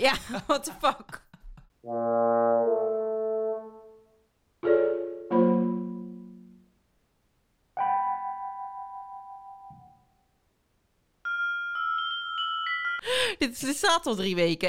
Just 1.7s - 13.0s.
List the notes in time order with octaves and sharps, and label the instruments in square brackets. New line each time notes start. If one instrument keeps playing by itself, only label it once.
[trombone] A#2
A3
[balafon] F4 G#4 A4 C#5 D5
F#3 A#3 F4 C5 B5
[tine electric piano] F#5 G5 B5
[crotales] F6
E6
G7
G7
F#7
B6
F6